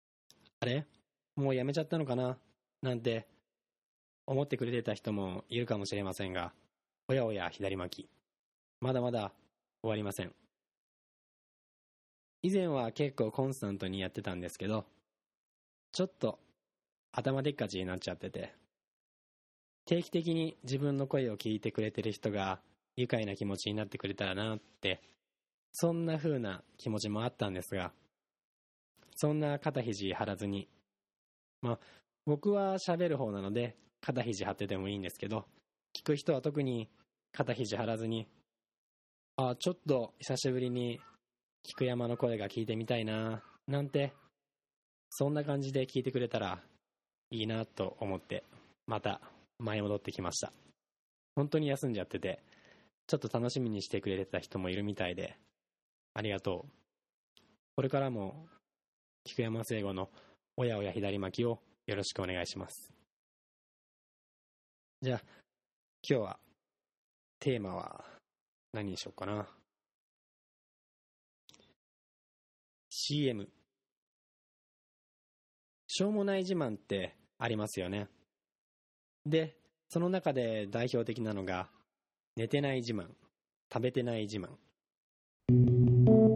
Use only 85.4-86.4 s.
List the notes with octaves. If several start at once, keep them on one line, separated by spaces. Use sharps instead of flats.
B2
B2
B2
A3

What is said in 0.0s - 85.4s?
あれ？もうやめちゃったのかな？なんて思ってくれてた人もいるかもしれませんが、おやおや左巻き。まだまだ終わりません。以前は結構コンスタントにやってたんですけど、ちょっと頭でっかちになっちゃってて、定期的に自分の声を聞いてくれてる人が愉快な気持ちになってくれたらなって、そんな風な気持ちもあったんですが、そんな肩肘張らずに、まあ、僕は喋る方なので、肩肘張っててもいいんですけど、聞く人は特に肩肘張らずに、あ、ちょっと久しぶりに菊山の声が聞いてみたいな、なんて、そんな感じで聞いてくれたらいいなと思って、また前戻ってきました。本当に休んじゃってて、ちょっと楽しみにしてくれてた人もいるみたいで、ありがとう。これからも、菊山聖吾のおやおや左巻きをよろしくお願いします。じゃあ、今日は、テーマは何にしようかな。CM。しょうもない自慢ってありますよね。で、その中で代表的なのが、寝てない自慢、食べてない自慢。